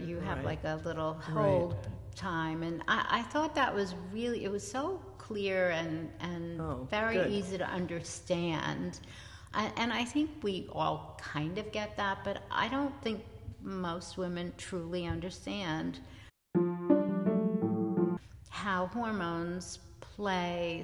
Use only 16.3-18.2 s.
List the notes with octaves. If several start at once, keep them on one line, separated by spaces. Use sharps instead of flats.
F3
G3 D4
F#3
F3 G3
F#3 G#3 A3
A2
F3